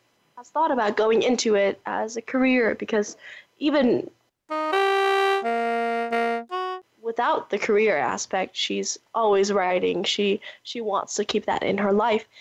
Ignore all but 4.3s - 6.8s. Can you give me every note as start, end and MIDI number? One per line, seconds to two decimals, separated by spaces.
4.51 4.69 63
4.72 5.38 67
5.44 6.06 58
6.12 6.38 58
6.51 6.75 66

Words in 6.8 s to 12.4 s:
without the career aspect, she's always writing. She she wants to keep that in her life,